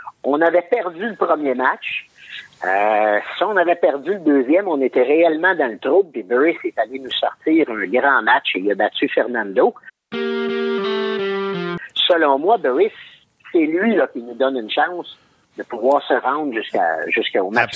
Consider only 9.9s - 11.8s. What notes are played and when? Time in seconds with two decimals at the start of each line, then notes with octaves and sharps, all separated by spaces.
10.13 A#3 G4
10.49 A#3
10.78 G3
10.84 A3
11.19 G3
11.54 F3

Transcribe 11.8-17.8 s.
Selon moi, Burris, c'est lui là, qui nous donne une chance de pouvoir se rendre jusqu'à jusqu'au match.